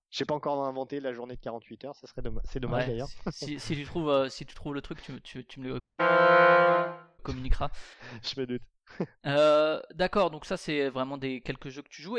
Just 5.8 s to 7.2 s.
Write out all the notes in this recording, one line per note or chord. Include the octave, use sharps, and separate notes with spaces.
E3 F3